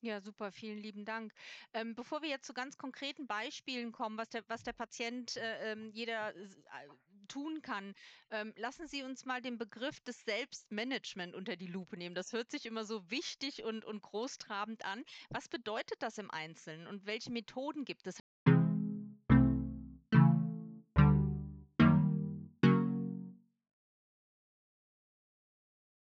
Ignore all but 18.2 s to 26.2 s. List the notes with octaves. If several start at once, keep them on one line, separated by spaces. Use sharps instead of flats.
C3 E3 G#3 C4
C2 C3 E3 A3 C4
C#3 E3 A3
D2 D3 G3
F#2 D#3 G3 A#3
C#3 F#3 A#3